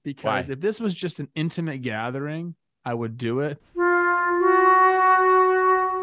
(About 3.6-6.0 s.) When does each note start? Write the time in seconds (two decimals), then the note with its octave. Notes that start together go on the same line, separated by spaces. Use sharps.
3.76 F4
4.39 F#4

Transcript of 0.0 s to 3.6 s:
Because why? if this was just an intimate gathering, I would do it.